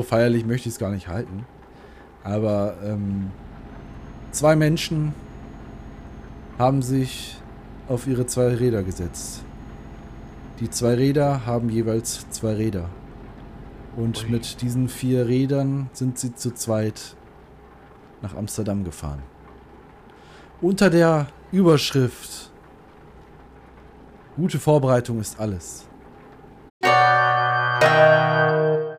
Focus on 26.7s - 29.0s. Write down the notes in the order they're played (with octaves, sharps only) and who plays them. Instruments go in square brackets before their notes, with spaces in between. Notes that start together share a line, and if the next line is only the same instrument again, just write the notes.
[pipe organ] B2 G6 [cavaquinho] F#4 C#5 D5
[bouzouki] D#3 [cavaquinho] D#5 E5 G5